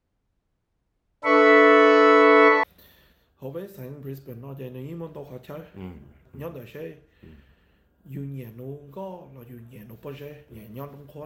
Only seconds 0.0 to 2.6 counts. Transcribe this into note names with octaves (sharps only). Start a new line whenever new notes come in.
D4 A4 B4 E5 B5 C#6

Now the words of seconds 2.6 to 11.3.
họ sang Brisbane nó chơi nếu món tao họ chơi nhớ đời sẽ yêu nhẹ nó có là yêu nhẹ nó bao giờ nhẹ nhon không khó